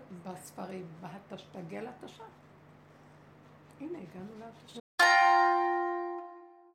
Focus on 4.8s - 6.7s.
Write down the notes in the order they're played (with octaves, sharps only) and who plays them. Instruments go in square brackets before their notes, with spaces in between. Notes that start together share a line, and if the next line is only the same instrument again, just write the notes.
[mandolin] F4 G5 A#5